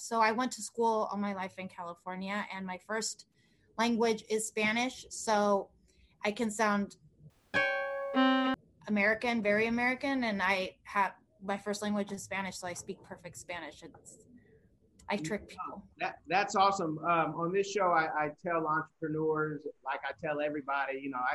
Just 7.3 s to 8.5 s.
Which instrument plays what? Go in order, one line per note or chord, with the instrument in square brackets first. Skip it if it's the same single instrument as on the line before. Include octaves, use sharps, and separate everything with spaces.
[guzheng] C#5 G5 G#5
[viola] C4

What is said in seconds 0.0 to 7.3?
So I went to school all my life in California, and my first language is Spanish. So I can sound